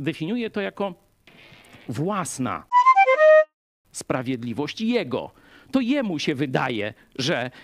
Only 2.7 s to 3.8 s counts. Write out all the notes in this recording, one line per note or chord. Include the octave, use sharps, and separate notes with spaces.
B5
C6
G5
C5
D#5